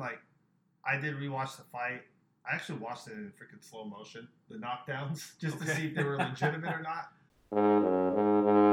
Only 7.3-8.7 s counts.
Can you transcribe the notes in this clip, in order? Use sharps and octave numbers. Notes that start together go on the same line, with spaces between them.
G#2
F#2
G#2
G#2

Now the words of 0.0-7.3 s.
Like, I did rewatch the fight. I actually watched it in freaking slow motion, the knockdowns, just to see if they were legitimate or not.